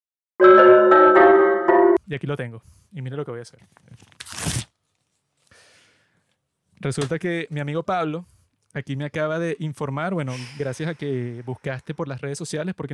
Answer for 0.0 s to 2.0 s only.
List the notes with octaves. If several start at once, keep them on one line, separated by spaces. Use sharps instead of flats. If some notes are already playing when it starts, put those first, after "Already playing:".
F#4 C#5 D5 E6
F#4 C5 D#5
D#4 C#5 E5 E6
E4 G4 C#5 F5 C#6 D#6
E4 F4 G4 C5 E5 F5